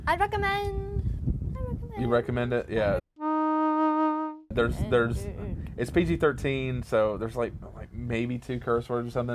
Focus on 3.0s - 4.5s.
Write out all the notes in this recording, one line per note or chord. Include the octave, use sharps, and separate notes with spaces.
D#4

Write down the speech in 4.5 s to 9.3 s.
There's there's it's PG thirteen, so there's like like maybe two curse words or something.